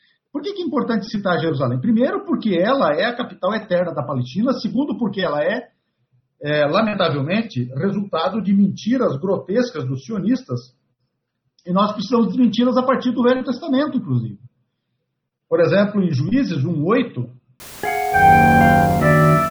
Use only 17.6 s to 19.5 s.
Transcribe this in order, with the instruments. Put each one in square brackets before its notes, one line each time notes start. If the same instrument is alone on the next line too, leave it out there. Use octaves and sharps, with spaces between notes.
[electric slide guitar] G#4 F5 F#5
[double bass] F#1 D#2 [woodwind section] G5
[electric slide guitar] F5
[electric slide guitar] D#3 F#3 D4 [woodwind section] D5 E5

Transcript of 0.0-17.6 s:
Por que, que é importante citar Jerusalém? Primeiro, porque ela é a capital eterna da Palestina. Segundo, porque ela é, é lamentavelmente, resultado de mentiras grotescas dos sionistas. E nós precisamos desmenti-las a partir do Velho Testamento, inclusive. Por exemplo, em Juízes 1,8,